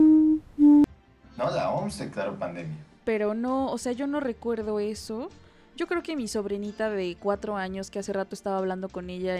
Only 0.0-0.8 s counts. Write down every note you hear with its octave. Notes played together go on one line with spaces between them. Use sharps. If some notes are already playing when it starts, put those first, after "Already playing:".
Already playing: D#4
D4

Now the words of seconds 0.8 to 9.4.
No, la OMS declaró pandemia. Pero no, o sea, yo no recuerdo eso. Yo creo que mi sobrinita de cuatro años, que hace rato estaba hablando con ella